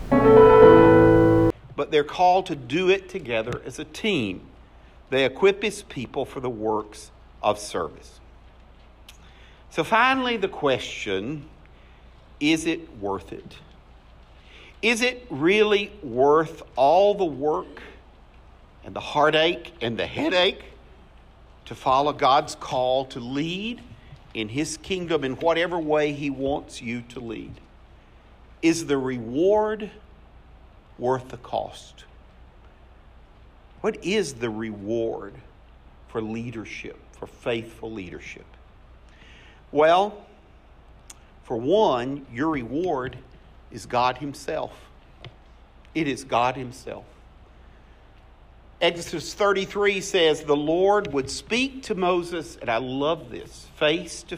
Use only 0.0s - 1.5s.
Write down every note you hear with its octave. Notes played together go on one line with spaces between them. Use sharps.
B2 A3 C#4
A4
B4
A4
A2 E3 A3 B4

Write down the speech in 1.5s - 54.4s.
but they're called to do it together as a team. They equip his people for the works of service. So, finally, the question is it worth it? Is it really worth all the work and the heartache and the headache to follow God's call to lead in His kingdom in whatever way He wants you to lead? Is the reward worth the cost? What is the reward for leadership, for faithful leadership? Well, for one, your reward is God Himself. It is God Himself. Exodus 33 says, The Lord would speak to Moses, and I love this, face to